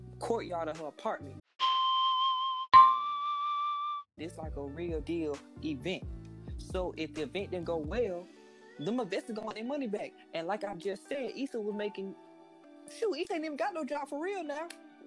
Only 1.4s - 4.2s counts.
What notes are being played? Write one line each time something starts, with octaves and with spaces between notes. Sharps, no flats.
C6
C6 D6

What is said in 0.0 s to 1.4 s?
courtyard of her apartment.